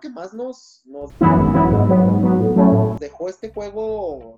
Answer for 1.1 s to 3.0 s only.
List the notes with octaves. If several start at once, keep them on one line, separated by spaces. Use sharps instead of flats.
F#2 E3 B3 E4
G#1
F#2 E3 B3 E4
G#2
F#3 B3
G#2
F#3 B3
A2
F#3 A3 C#4 E4
A2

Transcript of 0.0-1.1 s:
que más nos, nos